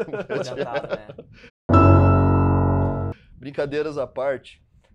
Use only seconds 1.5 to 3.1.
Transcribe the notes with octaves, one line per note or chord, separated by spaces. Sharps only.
F#1 F#2 E4 E6